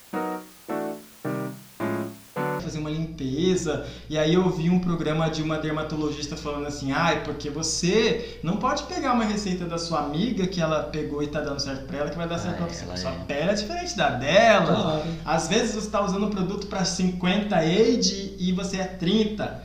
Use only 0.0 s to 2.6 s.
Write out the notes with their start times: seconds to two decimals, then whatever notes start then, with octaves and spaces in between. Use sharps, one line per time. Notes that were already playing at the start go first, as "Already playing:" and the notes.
0.13 F#3 B3 D#4 F#4 A#4
0.68 E3 A3 D4 F#4 A4
1.25 C3 D#3 G3
1.80 A2 F3 G#3 C#4
2.36 D3 F#3 B3 D4